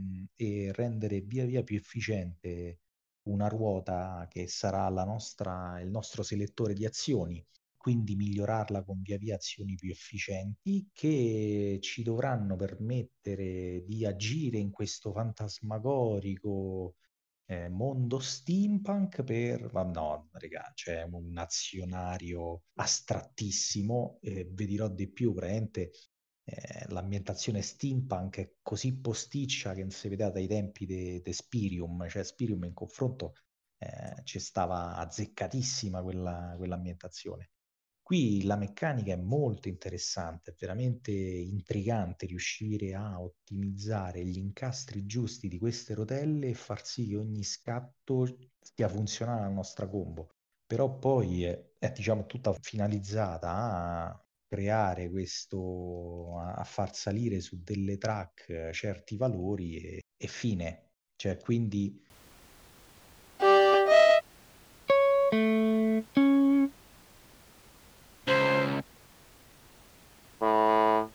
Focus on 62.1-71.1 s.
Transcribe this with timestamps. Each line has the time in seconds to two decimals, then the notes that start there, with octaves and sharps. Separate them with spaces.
63.41 G4 D5
63.87 D#5 E5
64.90 C#5
65.32 A3
66.17 C#4
68.28 C#2 C5
70.42 A2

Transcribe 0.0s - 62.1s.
mh, e rendere via via più efficiente una ruota che sarà nostra, il nostro selettore di azioni, quindi migliorarla con via via azioni più efficienti che ci dovranno permettere di agire in questo fantasmagorico eh, mondo steampunk per... Ma no, raga, c'è un azionario astrattissimo, eh, vi dirò di più, praticamente eh, l'ambientazione steampunk è così posticcia che non si vedeva dai tempi di Spirium, cioè Spirium in confronto eh, ci stava azzeccatissima quella, quell'ambientazione. Qui la meccanica è molto interessante, è veramente intrigante riuscire a ottimizzare gli incastri giusti di queste rotelle e far sì che ogni scatto stia funzionando alla nostra combo. Però poi è, è diciamo tutta finalizzata a creare questo, a, a far salire su delle track certi valori e, e fine. Cioè, quindi